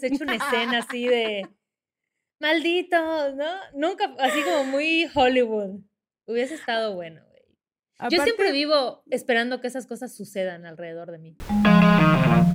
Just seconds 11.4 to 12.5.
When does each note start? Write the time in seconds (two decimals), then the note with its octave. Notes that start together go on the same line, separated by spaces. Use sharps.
11.49 G#3
11.65 F3 G#3
11.82 G#3
11.98 D#3
12.14 C3 D#3
12.26 A#2 F3